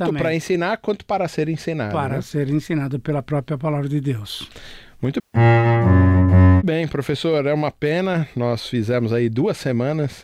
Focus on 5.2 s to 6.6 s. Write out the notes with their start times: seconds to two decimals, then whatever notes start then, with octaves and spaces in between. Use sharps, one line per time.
5.36 A#2
5.82 F#2
6.29 F#2